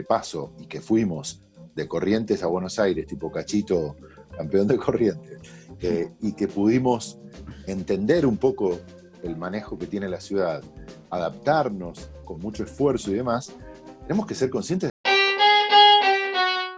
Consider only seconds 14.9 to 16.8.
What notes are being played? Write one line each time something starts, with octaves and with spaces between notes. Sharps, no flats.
G4
G#4
G#4
G4
F#4